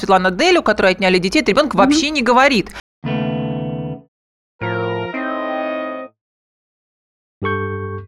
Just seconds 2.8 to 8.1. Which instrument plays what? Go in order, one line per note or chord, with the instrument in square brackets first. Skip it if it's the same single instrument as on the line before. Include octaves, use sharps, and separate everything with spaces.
[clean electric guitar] D#2 C#3 A3 B3
[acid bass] A2 [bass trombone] F3 [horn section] A#4
[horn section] A2 D#5 [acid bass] C4 [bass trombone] D#4
[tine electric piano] G2 G4 A4 C#6 G6